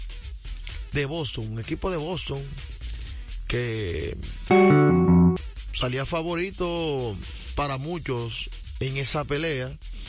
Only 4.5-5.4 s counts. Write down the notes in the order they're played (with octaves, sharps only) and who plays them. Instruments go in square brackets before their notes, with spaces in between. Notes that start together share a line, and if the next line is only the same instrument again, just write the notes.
[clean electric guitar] G3 F#4
D3
F2
F2